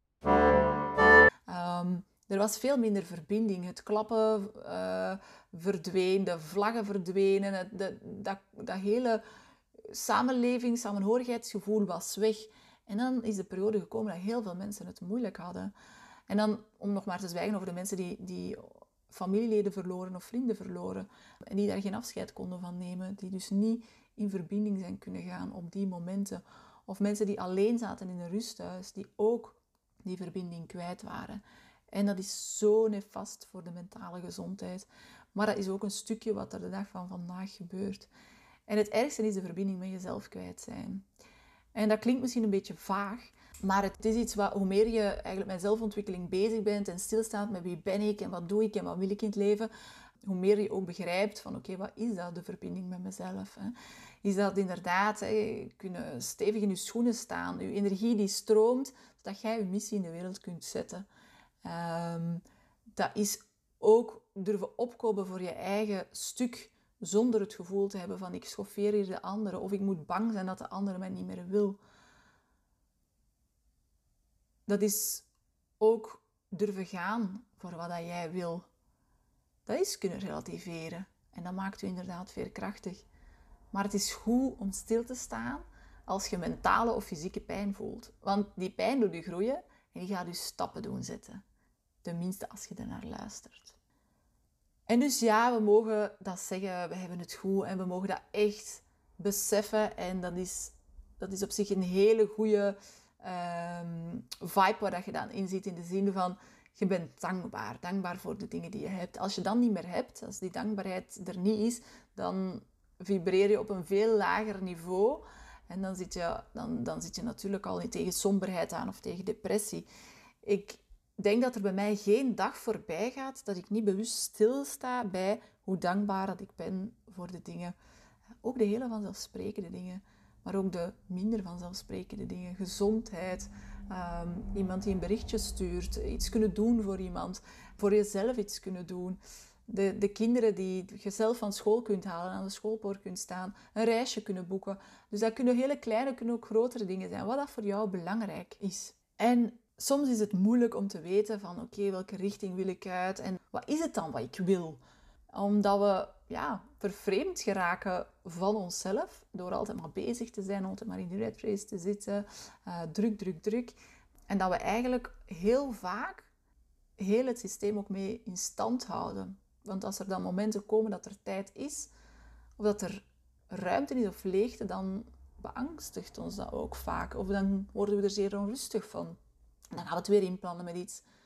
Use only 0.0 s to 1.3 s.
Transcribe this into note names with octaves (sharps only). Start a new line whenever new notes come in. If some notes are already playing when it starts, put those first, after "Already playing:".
D2 D3 G3
D2 D3 G3 A4 D5